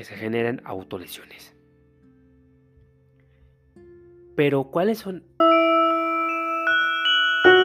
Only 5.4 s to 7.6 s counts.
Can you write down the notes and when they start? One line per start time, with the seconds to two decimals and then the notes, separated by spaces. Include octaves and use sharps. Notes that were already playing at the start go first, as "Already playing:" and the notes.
Already playing: E4 E6
5.52 D7
5.91 E6
6.29 E7
6.67 F#6
7.05 F#7
7.44 F#4 F#6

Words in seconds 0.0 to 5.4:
se generen autolesiones. Pero, ¿cuáles son